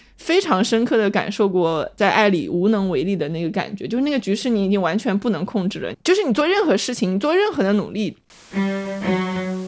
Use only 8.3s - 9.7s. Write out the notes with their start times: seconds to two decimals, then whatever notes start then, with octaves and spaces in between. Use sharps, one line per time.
8.53 G3
9.02 F#3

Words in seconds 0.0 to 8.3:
非常深刻的感受过在爱里无能为力的那个感觉，就是那个局势你已经完全不能控制了，就是你做任何事情，你做任何的努力。